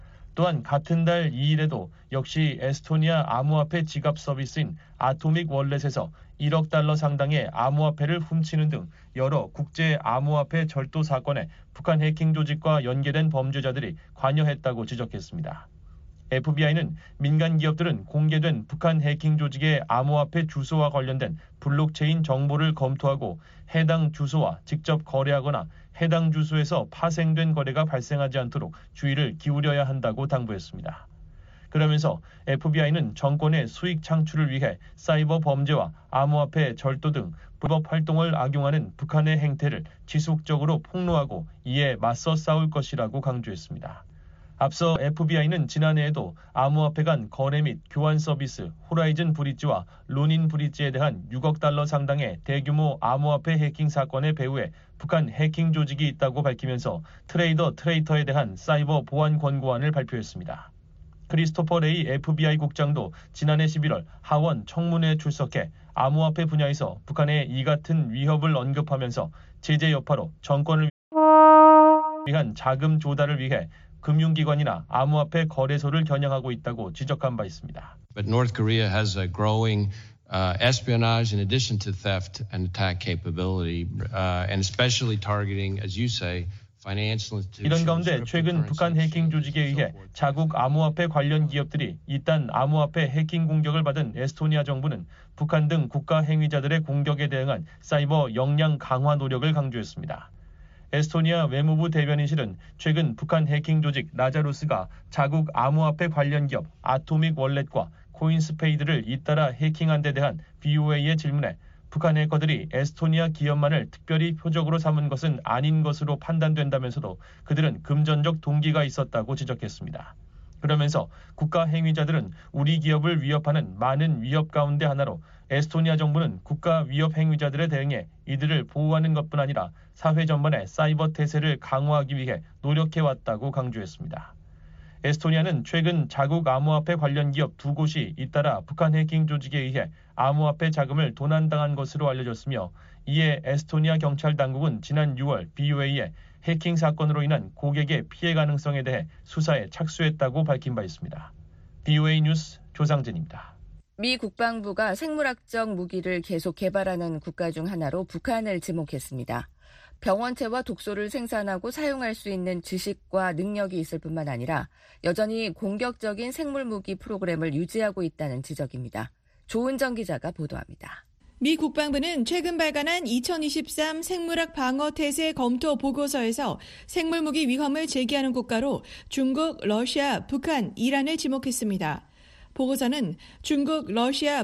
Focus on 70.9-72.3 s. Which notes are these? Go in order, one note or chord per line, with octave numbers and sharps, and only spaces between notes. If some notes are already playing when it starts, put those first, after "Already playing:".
D#4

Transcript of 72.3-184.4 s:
위한 자금 조달을 위해 금융기관이나 암호화폐 거래소를 겨냥하고 있다고 지적한 바 있습니다. But North Korea has a growing uh, espionage in addition to theft and attack capability, uh, and especially targeting, as you say, 이런 가운데 최근 북한 해킹 조직에 의해 자국 암호화폐 관련 기업들이 이딴 암호화폐 해킹 공격을 받은 에스토니아 정부는 북한 등 국가 행위자들의 공격에 대응한 사이버 역량 강화 노력을 강조했습니다. 에스토니아 외무부 대변인실은 최근 북한 해킹 조직 라자루스가 자국 암호화폐 관련 기업 아토믹 월렛과 코인스페이드를 잇따라 해킹한 데 대한 VOA의 질문에 북한 해커들이 에스토니아 기업만을 특별히 표적으로 삼은 것은 아닌 것으로 판단된다면서도 그들은 금전적 동기가 있었다고 지적했습니다. 그러면서 국가 행위자들은 우리 기업을 위협하는 많은 위협 가운데 하나로 에스토니아 정부는 국가 위협 행위자들에 대응해 이들을 보호하는 것뿐 아니라 사회 전반의 사이버 태세를 강화하기 위해 노력해왔다고 강조했습니다. 에스토니아는 최근 자국 암호화폐 관련 기업 두 곳이 잇따라 북한 해킹 조직에 의해 암호화폐 자금을 도난당한 것으로 알려졌으며 이에 에스토니아 경찰 당국은 지난 6월 BOA에 해킹 사건으로 인한 고객의 피해 가능성에 대해 수사에 착수했다고 밝힌 바 있습니다. BOA 뉴스 조상진입니다. 미 국방부가 생물학적 무기를 계속 개발하는 국가 중 하나로 북한을 지목했습니다. 병원체와 독소를 생산하고 사용할 수 있는 지식과 능력이 있을 뿐만 아니라 여전히 공격적인 생물 무기 프로그램을 유지하고 있다는 지적입니다. 조은정 기자가 보도합니다. 미 국방부는 최근 발간한 2023 생물학 방어 태세 검토 보고서에서 생물무기 위험을 제기하는 국가로 중국, 러시아, 북한, 이란을 지목했습니다. 보고서는 중국, 러시아,